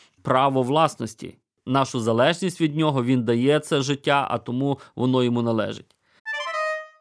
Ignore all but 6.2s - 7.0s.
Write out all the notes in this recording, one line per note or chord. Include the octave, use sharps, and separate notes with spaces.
A5
D5
C6
E5
D#5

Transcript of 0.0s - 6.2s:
право власності. Нашу залежність від нього він дає це життя, а тому воно йому належить.